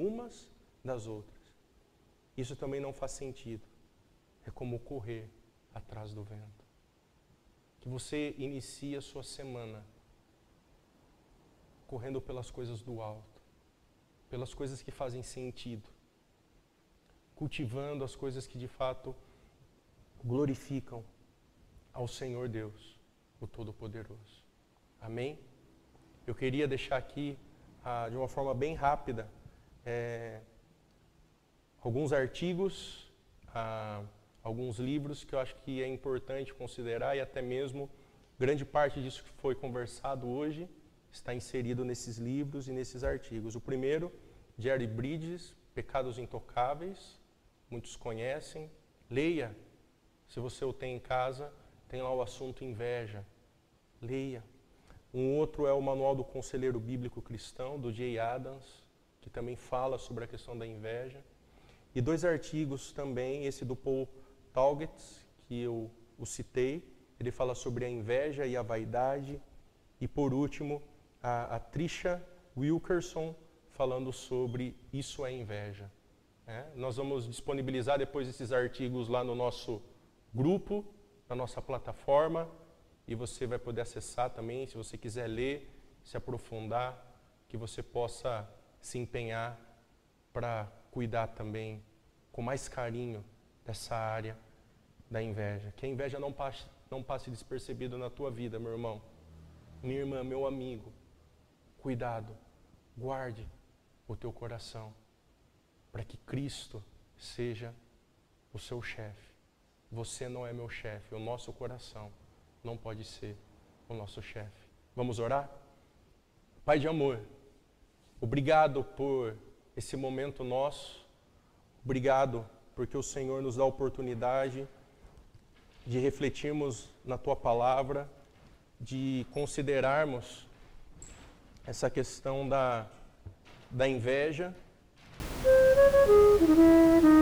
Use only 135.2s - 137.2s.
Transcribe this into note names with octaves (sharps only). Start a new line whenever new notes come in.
C5
C#5
C#5
G#4
E4
D#4
E4
D#4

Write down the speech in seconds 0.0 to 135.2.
umas das outras. Isso também não faz sentido. É como correr atrás do vento que você inicie a sua semana correndo pelas coisas do alto, pelas coisas que fazem sentido, cultivando as coisas que de fato glorificam ao Senhor Deus, o Todo-Poderoso. Amém? Eu queria deixar aqui, ah, de uma forma bem rápida, é, alguns artigos. Ah, alguns livros que eu acho que é importante considerar e até mesmo grande parte disso que foi conversado hoje está inserido nesses livros e nesses artigos. O primeiro, Jerry Bridges, Pecados Intocáveis, muitos conhecem. Leia, se você o tem em casa, tem lá o assunto inveja. Leia. Um outro é o Manual do Conselheiro Bíblico Cristão, do Jay Adams, que também fala sobre a questão da inveja. E dois artigos também, esse do Paul Talget, que eu o citei, ele fala sobre a inveja e a vaidade. E por último, a, a Trisha Wilkerson falando sobre isso é inveja. É, nós vamos disponibilizar depois esses artigos lá no nosso grupo, na nossa plataforma, e você vai poder acessar também, se você quiser ler, se aprofundar, que você possa se empenhar para cuidar também com mais carinho dessa área da inveja. Que a inveja não passe, não passe despercebido na tua vida, meu irmão. Minha irmã, meu amigo. Cuidado, guarde o teu coração para que Cristo seja o seu chefe. Você não é meu chefe, o nosso coração não pode ser o nosso chefe. Vamos orar? Pai de amor, obrigado por esse momento nosso. Obrigado porque o Senhor nos dá a oportunidade de refletirmos na tua palavra, de considerarmos essa questão da, da inveja